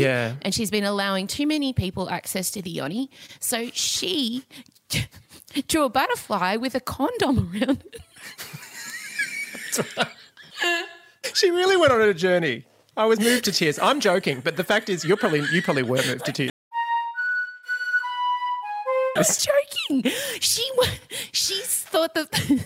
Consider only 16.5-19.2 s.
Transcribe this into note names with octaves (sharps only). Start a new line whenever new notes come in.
A#5
F#6
F#6
B5
G#5
C5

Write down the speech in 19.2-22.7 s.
I was joking. She she thought that